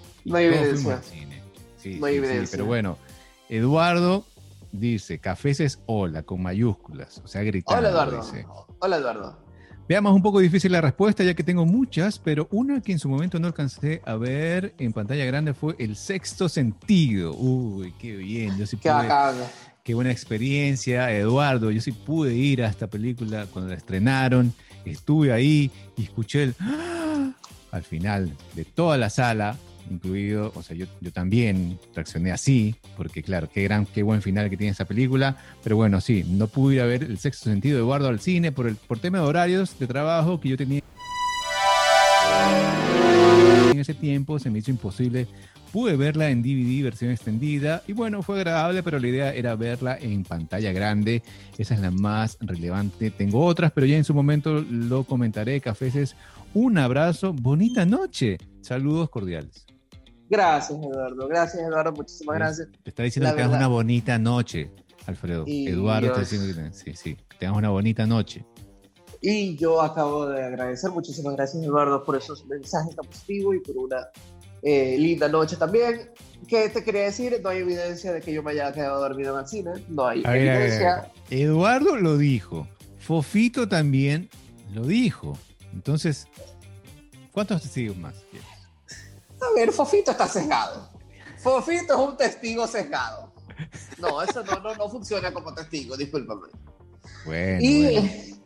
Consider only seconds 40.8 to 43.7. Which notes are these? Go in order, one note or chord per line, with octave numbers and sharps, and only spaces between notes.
B5
D5 E5 F#5 G5 B5
G2 D#3 G3 C#5 D#7
A2 F3 B3 F4 F#4